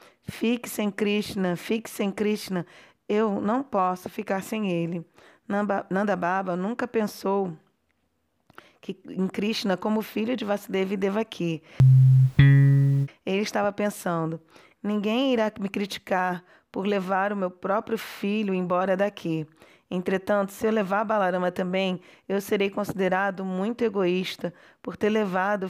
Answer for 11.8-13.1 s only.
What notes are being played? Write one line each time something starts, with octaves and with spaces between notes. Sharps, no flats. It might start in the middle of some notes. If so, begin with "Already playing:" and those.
Already playing: C3
C#3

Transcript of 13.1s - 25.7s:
Ele estava pensando: ninguém irá me criticar por levar o meu próprio filho embora daqui. Entretanto, se eu levar Balarama também, eu serei considerado muito egoísta por ter levado o